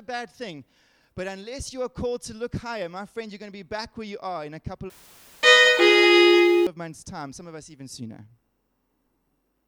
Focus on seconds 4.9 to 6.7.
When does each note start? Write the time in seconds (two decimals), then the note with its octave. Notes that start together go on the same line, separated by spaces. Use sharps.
5.43 B4 D#5
5.79 F4 G#4